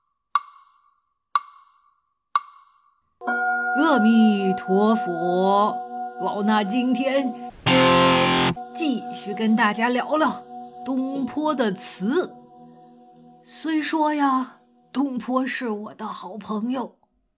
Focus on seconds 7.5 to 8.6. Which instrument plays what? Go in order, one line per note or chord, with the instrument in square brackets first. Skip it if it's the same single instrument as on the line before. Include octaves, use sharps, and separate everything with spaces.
[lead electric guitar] C3 F3 [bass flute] C4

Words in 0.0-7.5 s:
阿弥陀佛，老衲今天